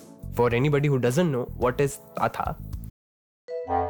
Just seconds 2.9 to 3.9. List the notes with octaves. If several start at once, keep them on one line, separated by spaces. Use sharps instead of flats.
B4 E5
F2 F#5